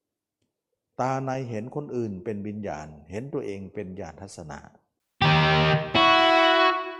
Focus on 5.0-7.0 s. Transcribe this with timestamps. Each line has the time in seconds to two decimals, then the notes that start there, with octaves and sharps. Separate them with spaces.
5.22 D#3 G4
5.96 E4 F#4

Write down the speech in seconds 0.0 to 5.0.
ตาในเห็นคนอื่นเป็นวิญญาณ เห็นตัวเองเป็นญาณทัศนะ